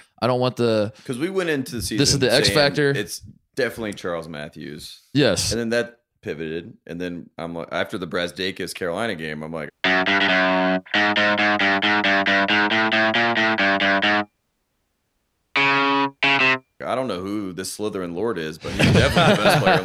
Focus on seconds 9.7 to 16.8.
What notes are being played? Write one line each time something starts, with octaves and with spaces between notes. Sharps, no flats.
F#2
G2
G2
F#2
G#2
G#2
G#2
G2
G#2
G2
G2
G#2
A2
A2
A#2
A2
G2
G2
G#2
C#3
C#3
C3